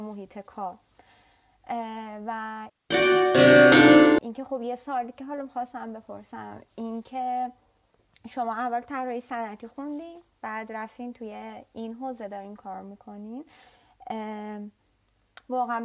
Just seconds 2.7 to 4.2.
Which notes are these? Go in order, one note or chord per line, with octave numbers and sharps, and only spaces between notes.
F#4 D5 G5
C3 F#3 D4 C5 D5
D4 D#4 F4 A4 F5